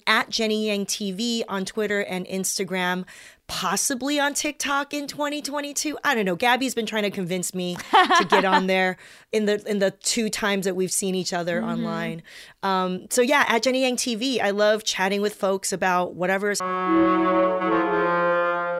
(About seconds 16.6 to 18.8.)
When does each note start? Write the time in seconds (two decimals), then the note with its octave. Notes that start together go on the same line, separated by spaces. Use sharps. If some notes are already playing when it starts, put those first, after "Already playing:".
Already playing: F#3
16.68 C#5
16.87 E4
17.05 E4
17.24 C#5
17.42 A4
17.60 F#3 E4
17.71 F3
17.79 G#4
17.91 F3
17.98 C5
18.16 C5
18.34 C5
18.52 C5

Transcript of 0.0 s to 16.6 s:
at jenny yang tv on twitter and instagram possibly on tiktok in 2022 i don't know. Gaby's been trying to convince me to get on there in the in the two times that we've seen each other online. Um so yeah at jenny yang tv i love chatting with folks about whatever is